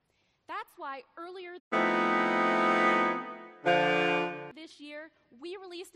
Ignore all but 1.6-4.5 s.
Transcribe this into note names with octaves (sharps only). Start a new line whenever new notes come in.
F3 A3 B3 C4 D#4 E4
D3 F3 D4